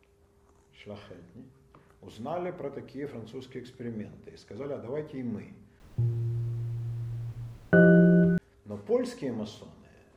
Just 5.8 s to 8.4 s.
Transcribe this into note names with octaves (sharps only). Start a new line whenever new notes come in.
A#2
F3 E4 G4 D#5 F#6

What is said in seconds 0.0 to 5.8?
шлахетни, узнали про такие французские эксперименты и сказали, а давайте и мы.